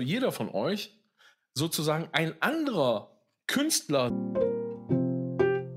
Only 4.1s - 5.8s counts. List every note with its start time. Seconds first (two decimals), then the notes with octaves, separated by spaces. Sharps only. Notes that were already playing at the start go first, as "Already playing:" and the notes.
Already playing: A#2 G3 C4
4.35 C5
4.41 A#4
4.89 C3 F3 C4
5.39 G4